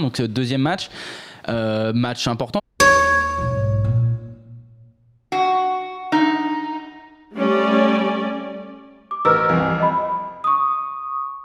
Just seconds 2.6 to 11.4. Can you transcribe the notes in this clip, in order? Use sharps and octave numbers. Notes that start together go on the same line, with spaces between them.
D#2 C#5
B1 G#2
A#2
F#4
D#4
G3 A3 C#4 D5
D6
A1 A#4 C5 E6 F6
C2 F2 E3
D#5 B5
C#6 D#6